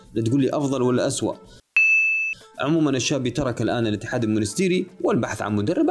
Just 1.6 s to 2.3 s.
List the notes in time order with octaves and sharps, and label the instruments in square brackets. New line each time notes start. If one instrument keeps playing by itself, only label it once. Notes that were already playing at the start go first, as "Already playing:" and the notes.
[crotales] E7